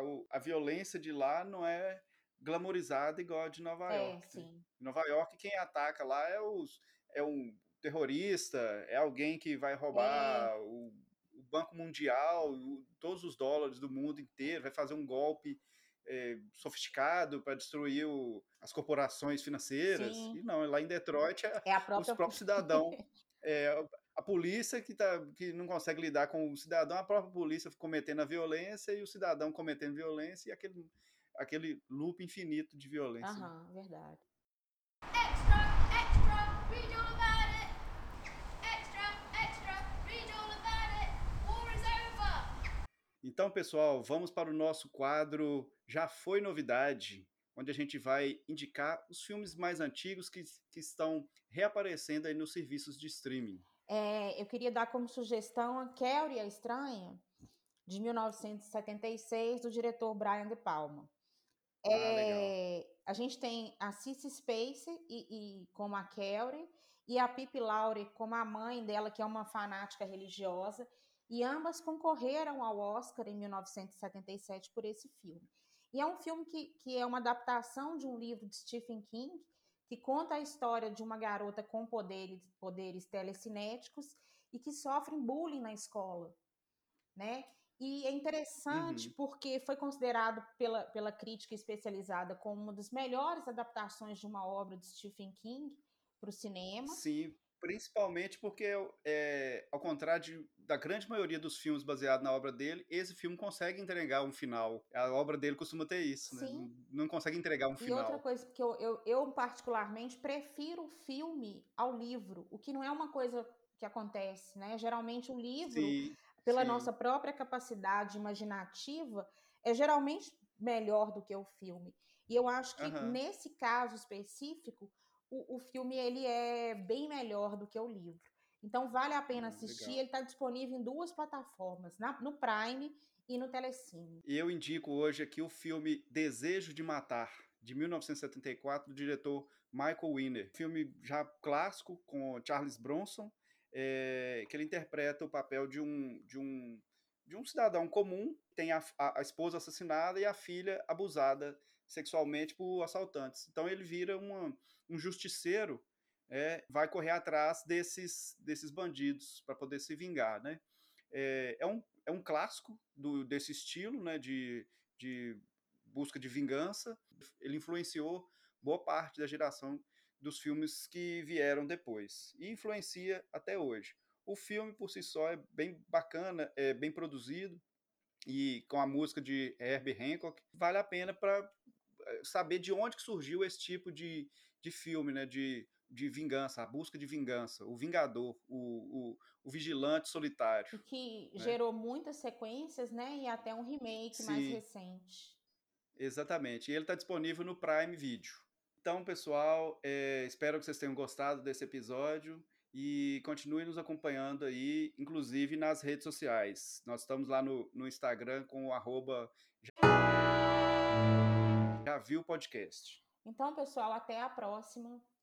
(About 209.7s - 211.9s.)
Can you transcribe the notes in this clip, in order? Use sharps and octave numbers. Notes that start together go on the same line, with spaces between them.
B1 E4 G#4 B4 D5
A2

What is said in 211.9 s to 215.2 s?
Podcast. Então, pessoal, até a próxima.